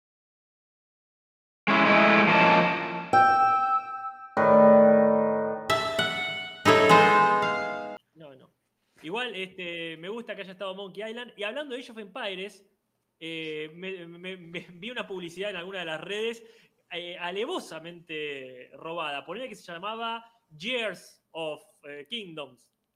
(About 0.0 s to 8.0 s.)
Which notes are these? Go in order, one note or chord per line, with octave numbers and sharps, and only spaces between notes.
G#3 C#4 E4
G#3 A3 E4
F3 A#3 C#4 D#5 A5
G5 E6
A2 D#3 B4 D5
E5 A5
F#5
D#4 E4 A4 C#5
G#3 B3 D#4 C5 G#5
F5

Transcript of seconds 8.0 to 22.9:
No, no. Igual este, me gusta que haya estado Monkey Island. Y hablando de Age of Empires, eh, me, me- me- vi una publicidad en alguna de las redes eh, alevosamente robada. Ponía que se llamaba Years of eh, Kingdoms.